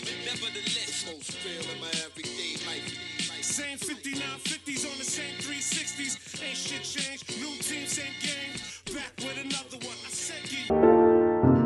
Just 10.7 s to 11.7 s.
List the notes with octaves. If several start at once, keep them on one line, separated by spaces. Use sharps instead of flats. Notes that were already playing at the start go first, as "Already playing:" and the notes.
Already playing: D#2 D#3 A#3 D#4 G4 A4
F4 A4
C3 D#3 A#3